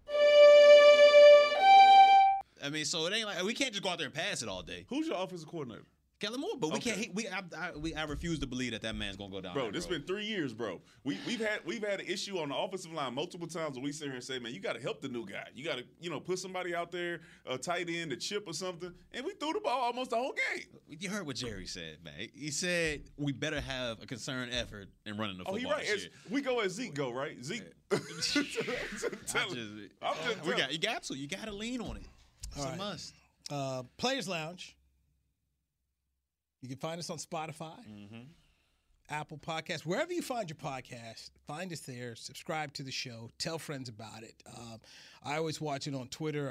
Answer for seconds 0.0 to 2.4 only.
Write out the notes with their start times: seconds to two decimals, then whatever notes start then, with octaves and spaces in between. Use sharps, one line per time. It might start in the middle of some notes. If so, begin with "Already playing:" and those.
0.13 D5
1.59 G5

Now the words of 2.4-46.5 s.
I mean, so it ain't like we can't just go out there and pass it all day. Who's your offensive coordinator? Kellen Moore. But we Okay. can't. He, we, I, I, we, I refuse to believe that that man's gonna go down. Bro, that this road. been three years, bro. We we've had we've had an issue on the offensive line multiple times where we sit here and say, man, you got to help the new guy. You got to you know put somebody out there, a tight end, a chip or something, and we threw the ball almost the whole game. You heard what Jerry said, man. He said we better have a concerted effort in running the football. Oh, football. he right. this It's- we go as Zeke go, right? Zeke. I'm just year. I telling- just- I'm just we got, you got to. You got to lean on it. It's All a right. must. Uh, Players Lounge. You can find us on Spotify, Apple Podcasts, wherever you find your podcast. Find us there. Subscribe to the show. Tell friends about it. Um, I always watch it on Twitter.